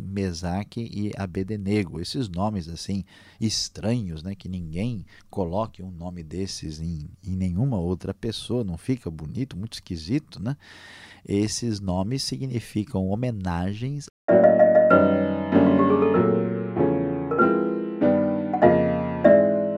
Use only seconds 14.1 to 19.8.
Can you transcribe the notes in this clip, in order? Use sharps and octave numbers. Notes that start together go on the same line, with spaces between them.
A2 F#3 A#3 C#4 F#4 D5 E5
D#5 F5
D#5 F5
D#5 F5
F#2 D#3 G3 B4 C#5
F#2 D3 G3 A#3 C#4
F#4
G4
G#4
A4
A#2 F#3 A3 C4 A#4
E2 C#3 F3 A3 C#4
A#4
F3 G#3 C4 E4 B4
G2 D#3 G3 B3 D4
F#5
F2 C#3 F3 A#3 D#5 F5
G#2 E3 G#3 C4 D5 E5